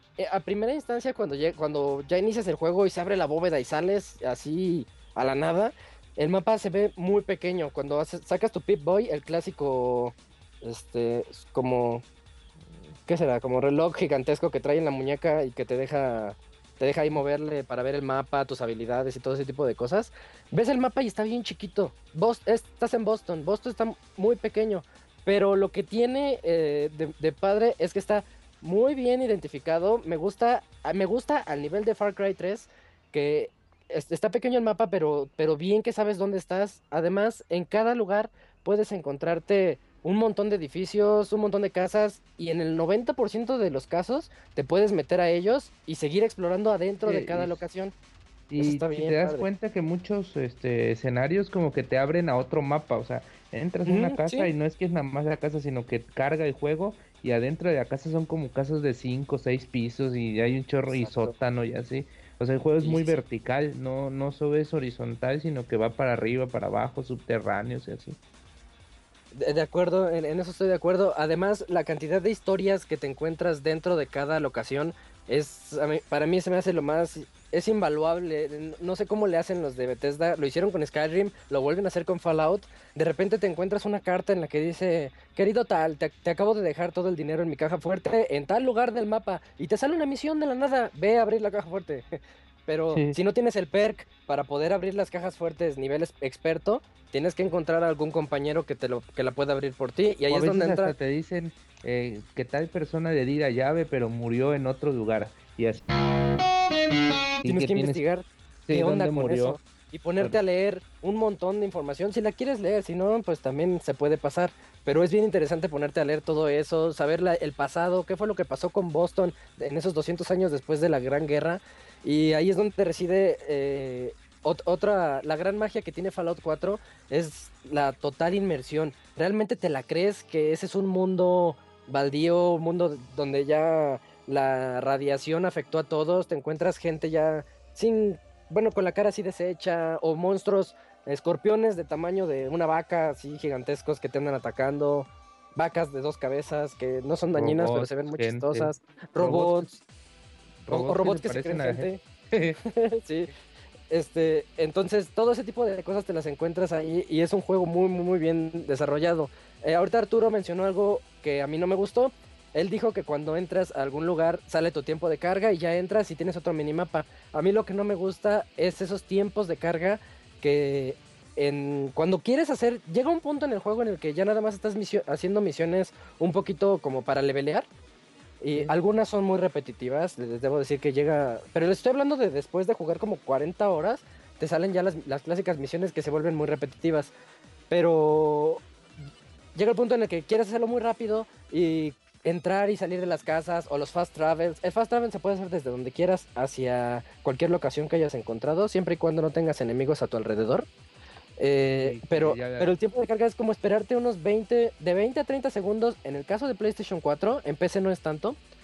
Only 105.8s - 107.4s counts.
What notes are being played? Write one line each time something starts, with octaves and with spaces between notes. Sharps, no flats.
C#2
F#4
D#4
D3
C#4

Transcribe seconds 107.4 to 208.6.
tienes que que tienes investigar sí, qué onda con murió. eso. y ponerte a leer un montón de información. Si la quieres leer, si no, pues también se puede pasar. Pero es bien interesante ponerte a leer todo eso, saber la- el pasado, qué fue lo que pasó con Boston en esos 200 años después de la Gran Guerra. Y ahí es donde reside eh, ot- otra, la gran magia que tiene Fallout 4 es la total inmersión. Realmente te la crees que ese es un mundo baldío, un mundo donde ya la radiación afectó a todos, te encuentras gente ya sin, bueno, con la cara así deshecha, o monstruos, escorpiones de tamaño de una vaca, así gigantescos que te andan atacando, vacas de dos cabezas que no son dañinas, pero Robots, se ven muy gente. chistosas, robots, o- o robots que se parecen creen gente. sí. Este, entonces todo ese tipo de cosas te las encuentras ahí y es un juego muy muy muy bien desarrollado. Eh, ahorita Arturo mencionó algo que a mí no me gustó. Él dijo que cuando entras a algún lugar sale tu tiempo de carga y ya entras y tienes otro minimapa. A mí lo que no me gusta es esos tiempos de carga que en, cuando quieres hacer, llega un punto en el juego en el que ya nada más estás misio- haciendo misiones un poquito como para levelear. Y algunas son muy repetitivas, les debo decir que llega... Pero les estoy hablando de después de jugar como 40 horas, te salen ya las, las clásicas misiones que se vuelven muy repetitivas. Pero llega el punto en el que quieres hacerlo muy rápido y entrar y salir de las casas o los fast travels. El fast travel se puede hacer desde donde quieras hacia cualquier locación que hayas encontrado, siempre y cuando no tengas enemigos a tu alrededor. Eh, Sí, pero, ya- pero el tiempo de carga es como esperarte unos 20, de 20 a 30 segundos. En el caso de PlayStation 4, en PC no es tanto.